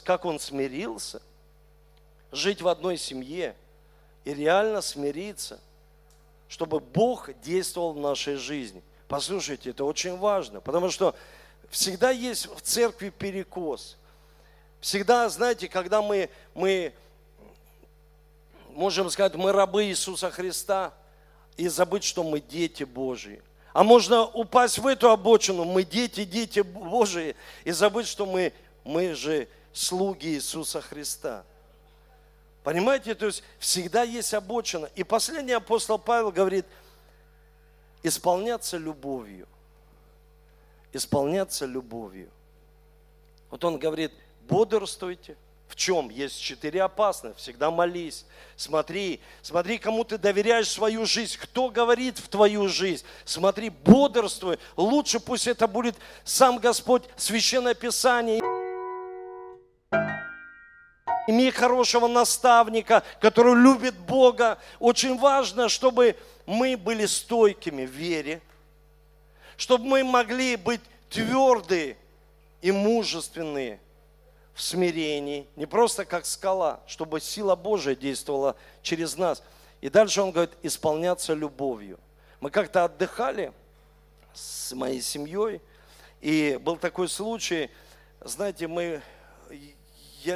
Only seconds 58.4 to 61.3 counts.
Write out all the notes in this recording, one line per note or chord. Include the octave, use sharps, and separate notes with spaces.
F#4 A#4 B5
G#1 E5 F6 G6 D7
A#6
F5 F#5 A#5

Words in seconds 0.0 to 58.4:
как он смирился. Жить в одной семье и реально смириться, чтобы Бог действовал в нашей жизни. Послушайте, это очень важно, потому что всегда есть в церкви перекос. Всегда, знаете, когда мы, мы можем сказать, мы рабы Иисуса Христа, и забыть, что мы дети Божьи. А можно упасть в эту обочину, мы дети, дети Божьи, и забыть, что мы, мы же слуги Иисуса Христа. Понимаете, то есть всегда есть обочина. И последний апостол Павел говорит– исполняться любовью. Исполняться любовью. Вот он говорит, бодрствуйте. В чем? Есть четыре опасных. Всегда молись. Смотри, смотри, кому ты доверяешь свою жизнь. Кто говорит в твою жизнь. Смотри, бодрствуй. Лучше пусть это будет сам Господь, Священное Писание.